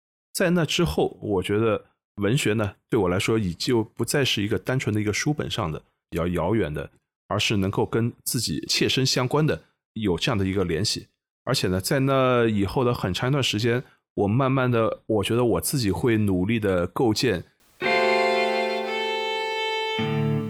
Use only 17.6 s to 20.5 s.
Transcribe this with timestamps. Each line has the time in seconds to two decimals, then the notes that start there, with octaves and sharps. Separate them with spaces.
17.82 A3 F#4 G4 C5 F5
18.86 A4
19.99 A2 D3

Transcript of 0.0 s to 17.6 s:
在那之后，我觉得文学呢，对我来说已就不再是一个单纯的一个书本上的比较遥远的，而是能够跟自己切身相关的有这样的一个联系。而且呢，在那以后的很长一段时间，我慢慢的，我觉得我自己会努力的构建。